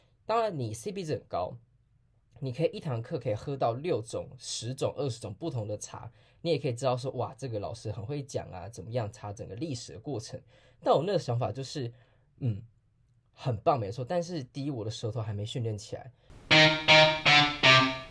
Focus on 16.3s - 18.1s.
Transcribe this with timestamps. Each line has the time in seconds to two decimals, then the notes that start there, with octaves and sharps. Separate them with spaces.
16.51 D#3
16.89 D#3
17.26 D3
17.64 C3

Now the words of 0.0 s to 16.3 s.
当然，你 CP 值很高，你可以一堂课可以喝到六种、十种、二十种不同的茶。你也可以知道说，哇，这个老师很会讲啊，怎么样茶整个历史的过程。但我那个想法就是，嗯，很棒，没错。但是第一，我的舌头还没训练起来；